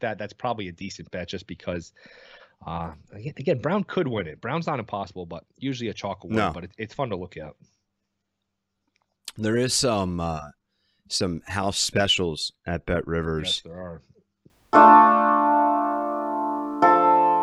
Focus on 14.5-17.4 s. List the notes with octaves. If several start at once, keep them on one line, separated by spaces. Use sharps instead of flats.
A3 D4 F4 A4
F3 A4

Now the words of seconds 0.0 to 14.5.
that. That's probably a decent bet just because. Uh, again, again, Brown could win it. Brown's not impossible, but usually a chalk award. No. But it, it's fun to look at. There is some uh, some house specials at Bet Rivers, Yes, there are.